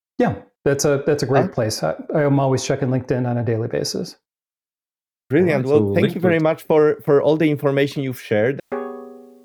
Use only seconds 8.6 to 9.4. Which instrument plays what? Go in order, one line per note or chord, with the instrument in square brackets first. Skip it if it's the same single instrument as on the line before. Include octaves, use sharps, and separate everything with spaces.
[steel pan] B3 G4 G#4 C#5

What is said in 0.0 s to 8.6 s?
yeah, that's a that's a great place. I, I'm always checking LinkedIn on a daily basis. Brilliant. Well, so thank you very much for for all the information you've shared.